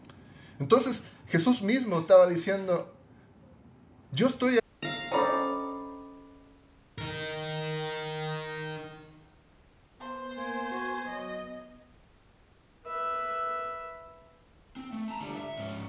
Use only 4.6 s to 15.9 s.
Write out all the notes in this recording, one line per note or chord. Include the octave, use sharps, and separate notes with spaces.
F5 A#5
C#4 D#4 A4 C5 D5 G5 B5
D#4 A#4
B3 C5
A#3 G#5
F#4
F#3 D#5
B4 E5
C4
A3
A5 A#5
D3 G3
E5
G#2 C#4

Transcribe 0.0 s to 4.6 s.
Entonces Jesús mismo estaba diciendo, yo estoy